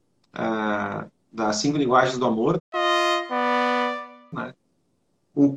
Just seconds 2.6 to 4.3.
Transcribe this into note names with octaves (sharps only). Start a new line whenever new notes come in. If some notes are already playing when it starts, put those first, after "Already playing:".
F4 D#5
B3 D5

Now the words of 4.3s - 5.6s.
né, o